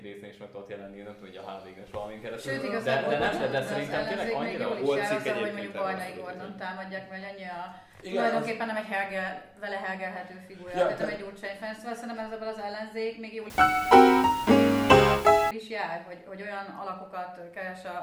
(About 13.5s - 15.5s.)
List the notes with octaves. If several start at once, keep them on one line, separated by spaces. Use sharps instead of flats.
F#5 E6 F#6
C4 F#4 G4 A#4 G5 B5
A#5
G#2 A#3 C#4
C#2 G#3 G4 C5 E7 F#7
G#4 E5 G#5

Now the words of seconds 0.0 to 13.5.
részén is meg tudott jelenni, nem tudom, hogy a hvg és valamin keresztül. Sőt, de, de, de, nem, de, de szerintem tényleg annyira... Volt cikk hogy mondjuk Barnai Gordon támadják, mert annyi a igen, tulajdonképpen nem egy hergel, vele hergelhető figura, ja, tehát nem egy Gyurcsány Ferenc, szóval szerintem ezzel az ellenzék még jól